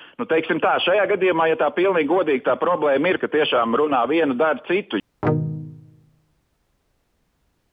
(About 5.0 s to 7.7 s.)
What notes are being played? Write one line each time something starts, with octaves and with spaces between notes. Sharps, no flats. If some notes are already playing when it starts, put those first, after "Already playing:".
G#2 B2 D#3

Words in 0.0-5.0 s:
nu, teiksim tā, šajā gadījumā, ja tā pilnīgi godīgi tā problēma ir, ka tiešām runā vienu, dara citu.